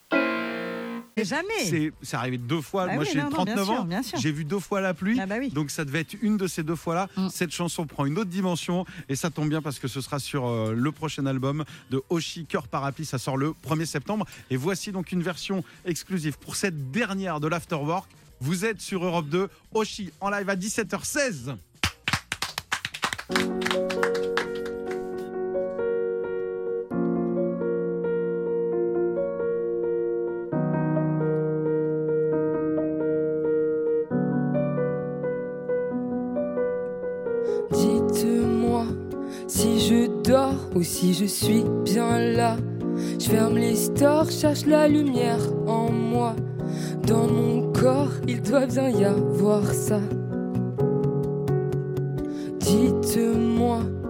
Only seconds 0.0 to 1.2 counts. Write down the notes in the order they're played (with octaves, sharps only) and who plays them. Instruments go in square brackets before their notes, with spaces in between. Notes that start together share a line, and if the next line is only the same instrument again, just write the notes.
[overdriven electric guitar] A#3 C5 [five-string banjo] C#4 E4 [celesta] F6 B6 D#7